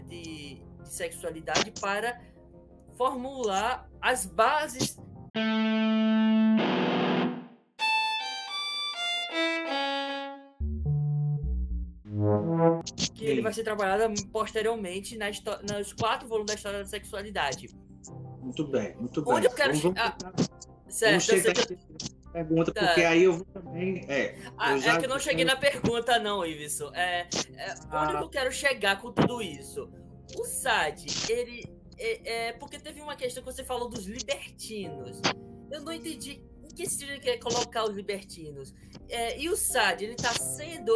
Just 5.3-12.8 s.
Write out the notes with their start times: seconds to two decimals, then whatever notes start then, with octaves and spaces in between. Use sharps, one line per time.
5.36 A3
6.59 E3 F#3 G#3 A#3 B3 D4
7.80 A5
8.20 G5
8.50 D6
8.97 F5
9.32 E4
9.68 C#4
10.60 D2
10.85 D3
11.43 B1
11.70 A#1
12.07 G#2
12.39 E3